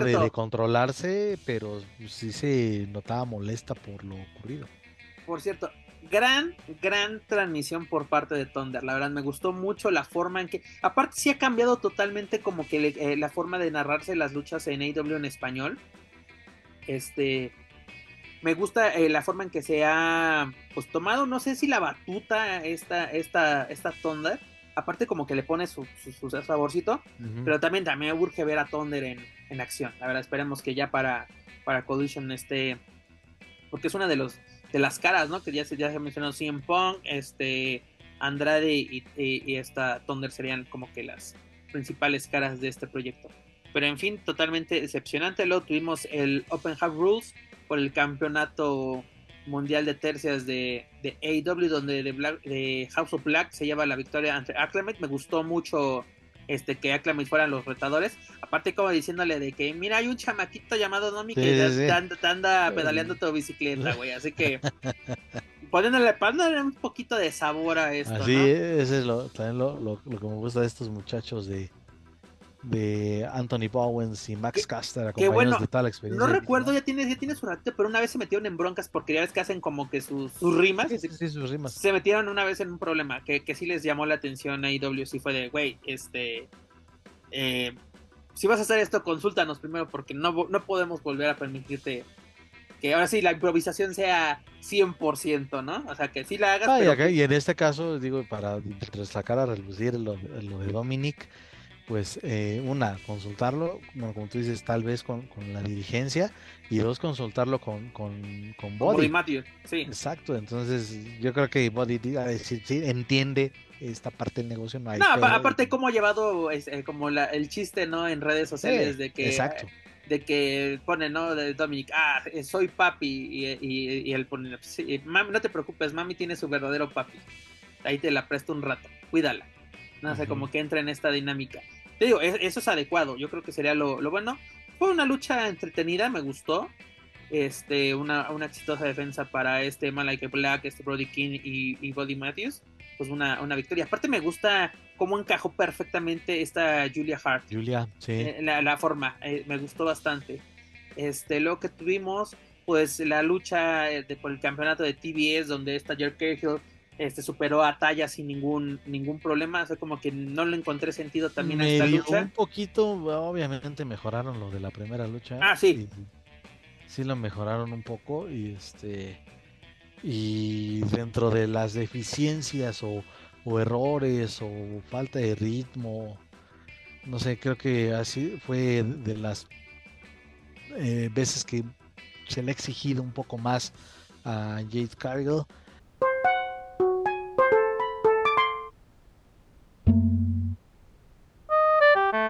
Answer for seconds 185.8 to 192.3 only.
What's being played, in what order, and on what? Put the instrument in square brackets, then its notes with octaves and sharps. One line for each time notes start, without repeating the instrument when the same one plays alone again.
[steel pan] C5
F#5
F#4
G#5
C5
A4
B5
A4
D6
C6
[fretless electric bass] F#2 A3 A#3
[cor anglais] D#5
D5
G4
A3